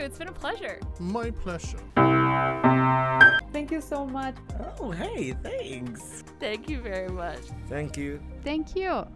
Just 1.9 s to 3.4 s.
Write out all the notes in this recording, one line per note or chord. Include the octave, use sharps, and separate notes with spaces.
C2
C3
G6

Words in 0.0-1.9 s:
It's been a pleasure. My pleasure.